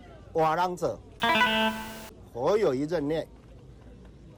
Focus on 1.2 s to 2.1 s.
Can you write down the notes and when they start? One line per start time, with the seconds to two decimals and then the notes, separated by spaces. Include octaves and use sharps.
1.23 A#3
1.29 E4
1.35 A3
1.41 B4
1.46 A3